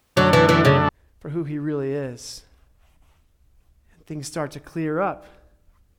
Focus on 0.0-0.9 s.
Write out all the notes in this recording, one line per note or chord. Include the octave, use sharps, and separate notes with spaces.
F#2 D3 F#3 A3 D4
E3
E3
C#3